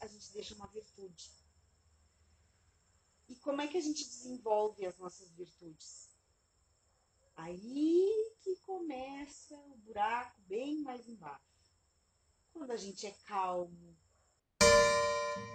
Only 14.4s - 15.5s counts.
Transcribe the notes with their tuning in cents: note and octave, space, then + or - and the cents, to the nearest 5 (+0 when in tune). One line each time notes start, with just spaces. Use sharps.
A#4 +0 D5 +0 C6 -35